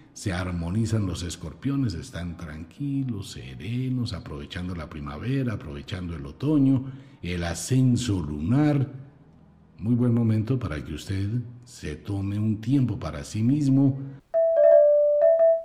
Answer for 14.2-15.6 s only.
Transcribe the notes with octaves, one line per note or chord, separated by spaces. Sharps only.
E5
D5
E5
D5
E5
E5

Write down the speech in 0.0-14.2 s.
Se armonizan los escorpiones, están tranquilos, serenos, aprovechando la primavera, aprovechando el otoño, el ascenso lunar. Muy buen momento para que usted se tome un tiempo para sí mismo,